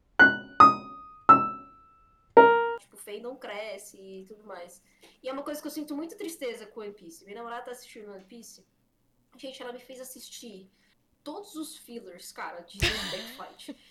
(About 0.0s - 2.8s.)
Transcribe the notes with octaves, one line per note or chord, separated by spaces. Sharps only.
F#6
D#6
E6
A#4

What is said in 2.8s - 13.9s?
Tipo, fandom cresce e tudo mais. E é uma coisa que eu sinto muita tristeza com One Piece. Minha namorada tá assistindo One Piece. Gente, ela me fez assistir todos os fillers, cara, de Dave Backfight.